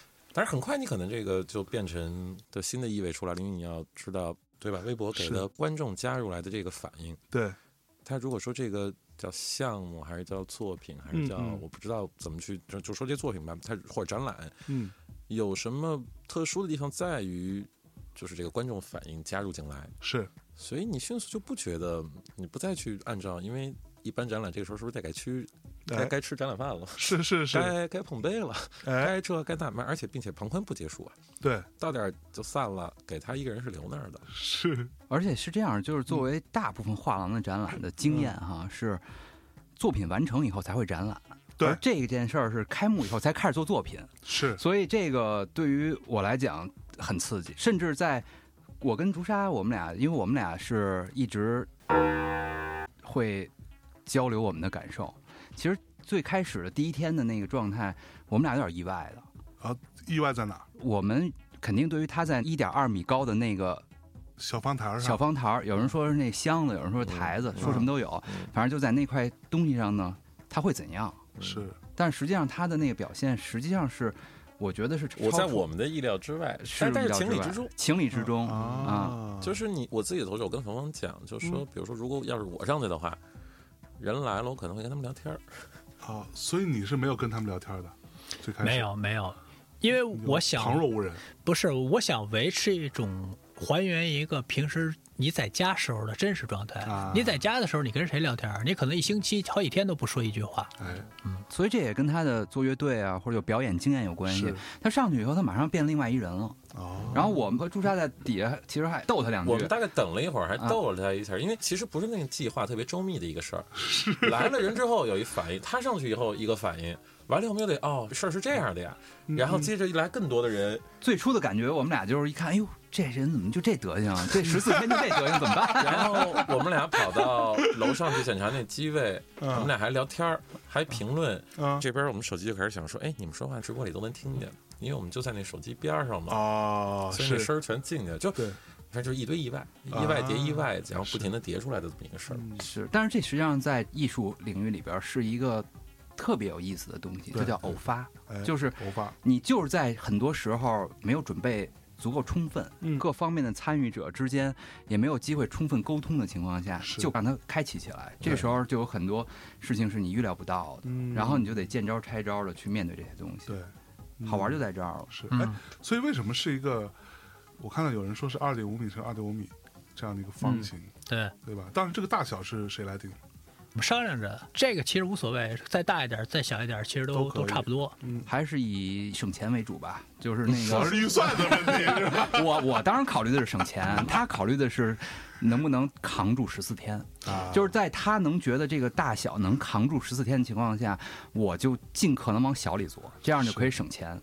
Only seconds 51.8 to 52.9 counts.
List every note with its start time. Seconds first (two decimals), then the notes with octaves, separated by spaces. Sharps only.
51.90 D#2 D#4 B4 A#5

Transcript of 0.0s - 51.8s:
但是很快你可能这个就变成的新的意味出来了，因为你要知道，对吧？微博给是的观众加入来的这个反应，对，他如果说这个叫项目，还是叫作品，还是叫、我不知道怎么去就就说这作品吧，它或者展览嗯有什么特殊的地方，在于就是这个观众反应加入进来，是，所以你迅速就不觉得你不再去按照，因为一般展览这个时候是不是得该去哎。该该吃展览饭了？是是是，该该捧杯了，哎，该这该那，而且并且旁观不结束啊，对，到点儿就散了，给他一个人是留那儿的。是，而且是这样，就是作为大部分画廊的展览的经验哈，是作品完成以后才会展览。对而这件事儿是开幕以后才开始做作品，是，所以这个对于我来讲很刺激。甚至在我跟朱砂，我们俩，因为我们俩是一直